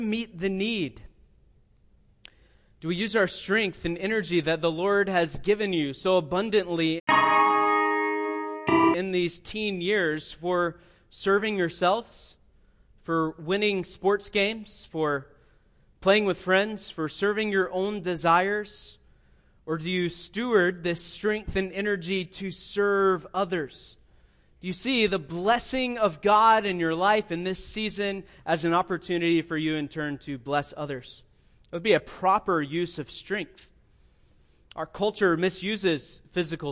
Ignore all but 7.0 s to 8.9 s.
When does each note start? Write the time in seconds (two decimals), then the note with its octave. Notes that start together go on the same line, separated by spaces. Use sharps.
7.09 D#4 G#4 C#6 D#6
8.68 E4 G4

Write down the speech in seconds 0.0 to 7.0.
meet the need? Do we use our strength and energy that the Lord has given you so abundantly